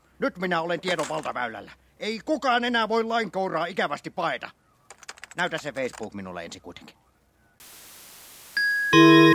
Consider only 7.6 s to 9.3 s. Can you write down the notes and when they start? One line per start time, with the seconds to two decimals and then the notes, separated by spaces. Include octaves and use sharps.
8.57 G#6
8.93 D#3 E4 G#4 A#4 C6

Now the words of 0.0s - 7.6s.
Nyt minä olen tiedon valtaväylällä. Ei kukaan enää voi lainkouraa ikävästi paeta. Näytä se Facebook minulle ensin kuitenkin.